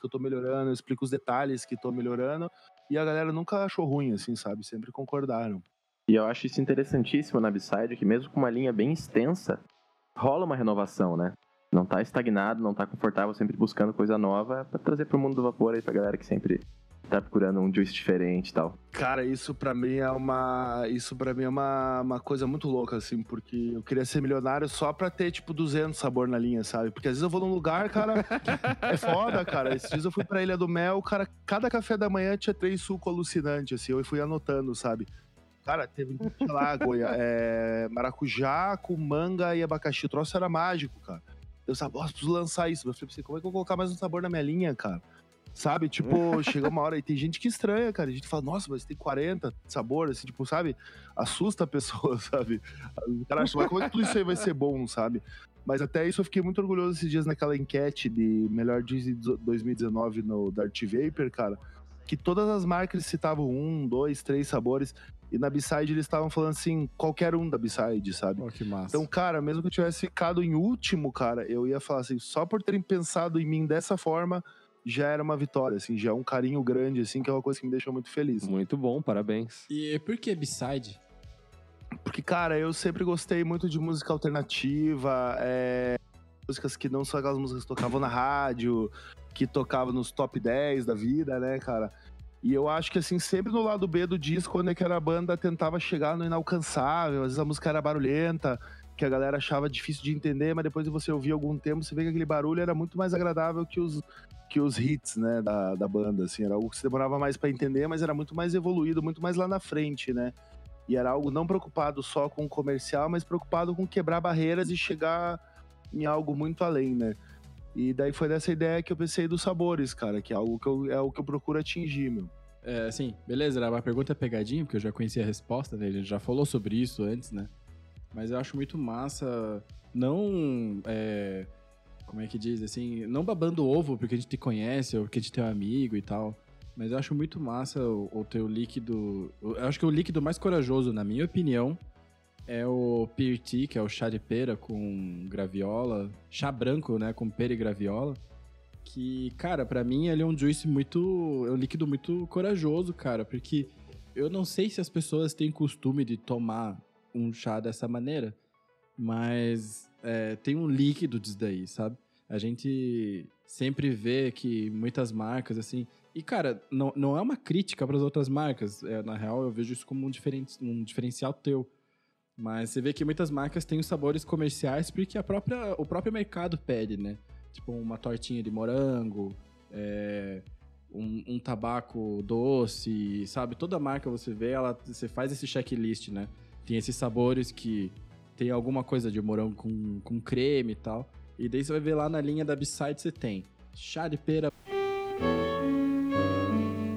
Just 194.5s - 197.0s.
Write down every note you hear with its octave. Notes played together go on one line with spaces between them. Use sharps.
G4
E2 A4 C#5
C#4
G2 D#3 C#5
A3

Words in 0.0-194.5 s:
que eu tô melhorando, eu explico os detalhes que tô melhorando, e a galera nunca achou ruim, assim, sabe? Sempre concordaram. E eu acho isso interessantíssimo na B-Side, que mesmo com uma linha bem extensa, rola uma renovação, né? Não tá estagnado, não tá confortável, sempre buscando coisa nova para trazer pro mundo do vapor aí pra galera que sempre tá procurando um juice diferente e tal. Cara, isso para mim é uma. Isso para mim é uma, uma coisa muito louca, assim, porque eu queria ser milionário só pra ter, tipo, 200 sabor na linha, sabe? Porque às vezes eu vou num lugar, cara, é foda, cara. Esses dias eu fui pra Ilha do Mel, cara, cada café da manhã tinha três suco alucinante, assim, eu fui anotando, sabe? Cara, teve, sei lá, goia, é, maracujá com manga e abacaxi. O troço era mágico, cara. Eu sabia, preciso lançar isso. Eu falei pra você, como é que eu vou colocar mais um sabor na minha linha, cara? Sabe? Tipo, chega uma hora e tem gente que estranha, cara. A gente fala, nossa, mas tem 40 sabores, assim, tipo, sabe? Assusta a pessoa, sabe? O cara acha, mas como é que tudo isso aí vai ser bom, sabe? Mas até isso eu fiquei muito orgulhoso esses dias naquela enquete de melhor de 2019 no Dart Vapor, cara. Que todas as marcas citavam um, dois, três sabores. E na B-Side eles estavam falando assim, qualquer um da B-Side, sabe? Oh, que massa. Então, cara, mesmo que eu tivesse ficado em último, cara, eu ia falar assim, só por terem pensado em mim dessa forma, já era uma vitória, assim, já é um carinho grande, assim, que é uma coisa que me deixou muito feliz. Muito bom, parabéns. E por que B-Side? Porque, cara, eu sempre gostei muito de música alternativa, é... músicas que não são aquelas músicas que tocavam na rádio, que tocavam nos top 10 da vida, né, cara? E eu acho que, assim, sempre no lado B do disco, quando é que era a banda tentava chegar no inalcançável, às vezes a música era barulhenta, que a galera achava difícil de entender, mas depois de você ouvir algum tempo, você vê que aquele barulho era muito mais agradável que os, que os hits, né, da, da banda, assim, era algo que você demorava mais para entender, mas era muito mais evoluído, muito mais lá na frente, né? E era algo não preocupado só com o comercial, mas preocupado com quebrar barreiras e chegar em algo muito além, né? E daí foi dessa ideia que eu pensei dos sabores, cara, que é algo que eu, é o que eu procuro atingir, meu. É, assim, beleza, uma pergunta pegadinha, porque eu já conhecia a resposta, né? A gente já falou sobre isso antes, né? Mas eu acho muito massa, não. É, como é que diz, assim, não babando ovo porque a gente te conhece ou porque a gente tem um amigo e tal. Mas eu acho muito massa o, o teu líquido. Eu acho que o líquido mais corajoso, na minha opinião, é o Tea, que é o chá de pera com graviola. Chá branco, né? Com pera e graviola. Que, cara, para mim ele é um juice muito. É um líquido muito corajoso, cara. Porque eu não sei se as pessoas têm costume de tomar um chá dessa maneira. Mas é, tem um líquido disso daí, sabe? A gente sempre vê que muitas marcas, assim. E, cara, não, não é uma crítica para as outras marcas. É, na real, eu vejo isso como um, diferen, um diferencial teu. Mas você vê que muitas marcas têm os sabores comerciais porque a própria, o próprio mercado pede, né? Tipo, uma tortinha de morango, é, um, um, tabaco doce, sabe? Toda marca você vê, ela, você faz esse checklist, né? Tem esses sabores que tem alguma coisa de morango com, com creme e tal. E daí você vai ver lá na linha da Beside você tem chá de pera